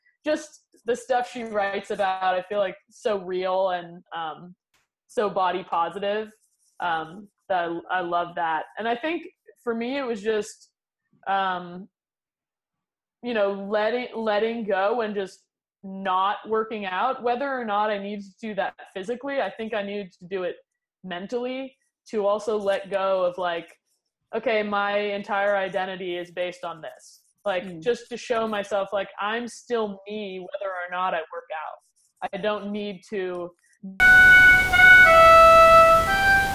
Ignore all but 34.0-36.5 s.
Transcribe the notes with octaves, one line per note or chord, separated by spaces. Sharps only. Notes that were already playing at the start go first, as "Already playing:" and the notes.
Already playing: F#5
F#5
E5
G5